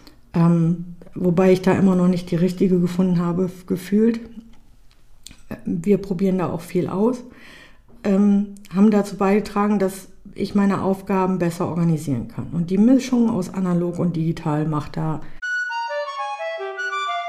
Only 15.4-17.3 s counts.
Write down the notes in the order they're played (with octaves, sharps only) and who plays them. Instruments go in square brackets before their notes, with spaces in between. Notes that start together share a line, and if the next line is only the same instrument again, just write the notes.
[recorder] F#6
A#5
D5
C#6
G#5
E5
G4
F#6
D6
F5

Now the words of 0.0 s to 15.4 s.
ähm, wobei ich da immer noch nicht die richtige gefunden habe, gefühlt. Wir probieren da auch viel aus, ähm, haben dazu beigetragen, dass ich meine Aufgaben besser organisieren kann. Und die Mischung aus analog und digital macht da